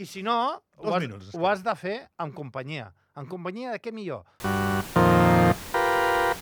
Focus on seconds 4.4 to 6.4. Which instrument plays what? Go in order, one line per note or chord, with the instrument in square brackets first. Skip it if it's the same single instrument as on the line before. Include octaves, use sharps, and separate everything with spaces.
[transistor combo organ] G2 F#4
F2 A#2 D#3 F3 C4
F4 G4 A#4 B4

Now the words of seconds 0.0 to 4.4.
I si no, Dos ho has, minuts, ho has de fer en companyia. En companyia de què millor?